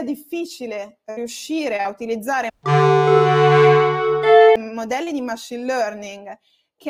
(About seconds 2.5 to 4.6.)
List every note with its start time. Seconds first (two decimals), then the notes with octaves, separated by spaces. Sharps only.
2.66 D3 G4
3.07 F#4 A4
4.23 A4 F5